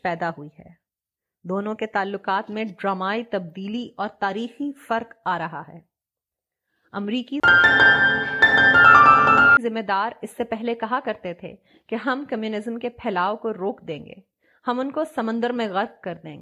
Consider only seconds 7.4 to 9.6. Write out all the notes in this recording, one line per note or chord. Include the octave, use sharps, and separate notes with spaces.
F6
G6
A6
G6
A6
G6
F6
E6
D6
E6
E6
F6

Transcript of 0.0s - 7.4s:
پیدا ہوئی ہے دونوں کے تعلقات میں ڈرامائی تبدیلی اور تاریخی فرق آ رہا ہے امریکی